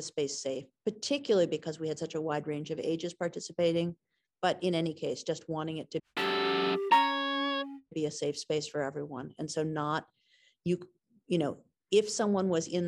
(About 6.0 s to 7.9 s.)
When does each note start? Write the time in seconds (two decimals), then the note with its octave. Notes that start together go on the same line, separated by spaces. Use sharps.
6.17 F#2 G4 A4
6.92 C#4 C#5 A#5